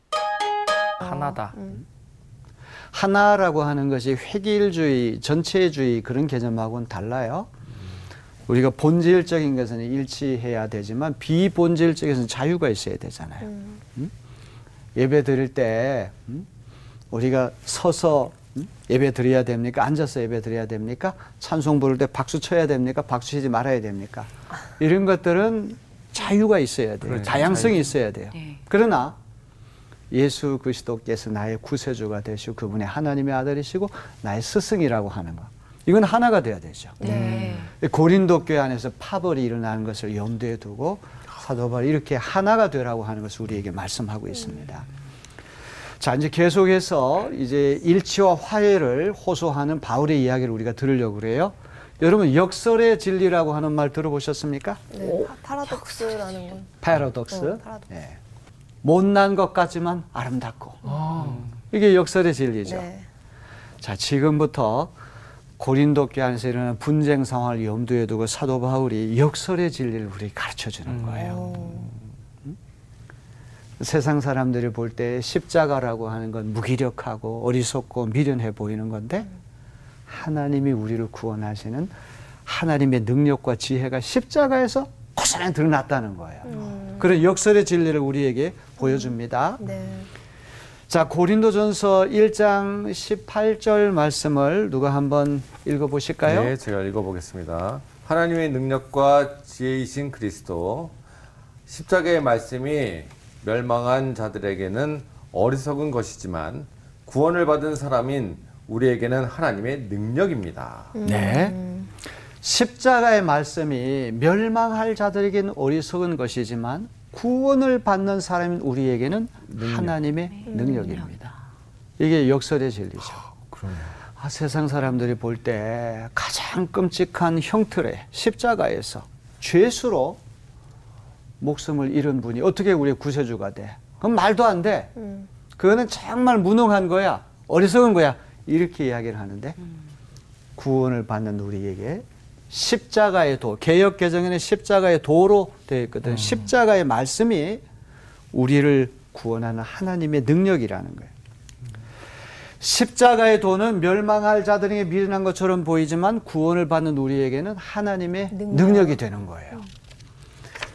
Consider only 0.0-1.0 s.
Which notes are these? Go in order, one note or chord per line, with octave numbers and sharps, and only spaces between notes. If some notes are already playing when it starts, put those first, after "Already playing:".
D#5 G#5
G#4
D#5 G#5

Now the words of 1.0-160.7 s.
하나다. 하나라고 하는 것이 획일주의, 전체주의 그런 개념하고는 달라요. 우리가 본질적인 것은 일치해야 되지만 비본질적인 자유가 있어야 되잖아요. 음? 예배 드릴 때 음? 우리가 서서 음? 예배 드려야 됩니까? 앉아서 예배 드려야 됩니까? 찬송 부를 때 박수 쳐야 됩니까? 박수 치지 말아야 됩니까? 이런 것들은 자유가 있어야 돼요. 그렇죠. 다양성이 있어야 돼요. 네. 그러나 예수 그리스도께서 나의 구세주가 되시고 그분의 하나님의 아들이시고 나의 스승이라고 하는 거. 이건 하나가 돼야 되죠. 네. 고린도 교회 안에서 파벌이 일어나는 것을 염두에 두고 사도 바울이 이렇게 하나가 되라고 하는 것을 우리에게 말씀하고 있습니다. 자, 이제 계속해서 이제 일치와 화해를 호소하는 바울의 이야기를 우리가 들으려고 그래요. 여러분 역설의 진리라고 하는 말 들어보셨습니까? 네, 파- 파라독스라는 건. 패러독스. 어, 파라독스. 예. 못난 것 같지만 아름답고. 이게 역설의 진리죠. 네. 자, 지금부터 고린도 교회 안에서 일어나는 분쟁 상황을 염두에 두고 사도 바울이 역설의 진리를 우리 가르쳐 주는 거예요. 음? 세상 사람들이 볼때 십자가라고 하는 건 무기력하고 어리석고 미련해 보이는 건데 하나님이 우리를 구원하시는 하나님의 능력과 지혜가 십자가에서 고스란히 드러났다는 거예요. 그런 역설의 진리를 우리에게 보여줍니다. 네. 자, 고린도전서 1장 18절 말씀을 누가 한번 읽어 보실까요? 네, 제가 읽어 보겠습니다. 하나님의 능력과 지혜이신 그리스도 십자가의 말씀이 멸망한 자들에게는 어리석은 것이지만 구원을 받은 사람인 우리에게는 하나님의 능력입니다. 네. 십자가의 말씀이 멸망할 자들에게는 어리석은 것이지만 구원을 받는 사람인 우리에게는 하나님의 능력입니다. 이게 역설의 진리죠. 그러네요. 아, 세상 사람들이 볼때 가장 끔찍한 형틀의 십자가에서 죄수로 목숨을 잃은 분이 어떻게 우리의 구세주가 돼? 그건 말도 안 돼. 그거는 정말 무능한 거야. 어리석은 거야. 이렇게 이야기를 하는데 구원을 받는 우리에게 십자가의 도, 개혁 개정에는 십자가의 도로 되어 있거든. 십자가의 말씀이 우리를 구원하는 하나님의 능력이라는 거예요. 십자가의 도는 멸망할 자들에게 미련한 것처럼 보이지만 구원을 받는 우리에게는 하나님의 능력. 능력. 이 되는 거예요.